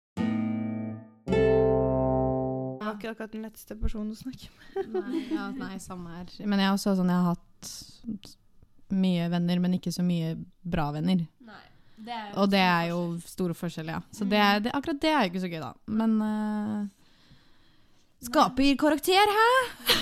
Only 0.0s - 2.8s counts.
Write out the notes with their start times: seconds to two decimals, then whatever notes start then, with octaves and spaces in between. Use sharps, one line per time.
0.17 A2 B3 D#4
1.28 C2 C3 G3 A4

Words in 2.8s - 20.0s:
var ikke akkurat den letteste personen å snakke med. Nei, ja, nei, samme her. Men jeg har også sånn, jeg har hatt mye venner, men ikke så mye bra venner. Nei Og det er jo store forskjeller, ja. Så det er, det, akkurat det er jo ikke så gøy, da. Men uh, skaper karakter, hæ?